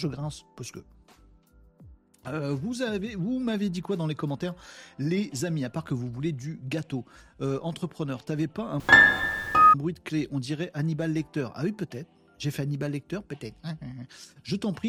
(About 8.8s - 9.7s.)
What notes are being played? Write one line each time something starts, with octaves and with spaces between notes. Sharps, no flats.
G#6 A6
D#6